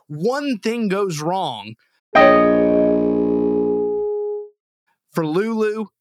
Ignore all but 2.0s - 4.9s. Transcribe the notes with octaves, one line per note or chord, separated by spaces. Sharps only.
A#1 G#4 C#5 D#5 G5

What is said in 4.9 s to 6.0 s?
for Lulu.